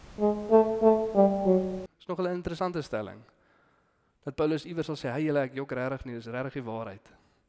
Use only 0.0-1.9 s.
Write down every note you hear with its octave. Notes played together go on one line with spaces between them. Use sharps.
G#3
A3
A3
G3
F#3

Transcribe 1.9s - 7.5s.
Dis nog 'n interessante stelling dat Paulus iewers sal sê, "Hey julle, ek jok regtig nie, dis regtig die waarheid."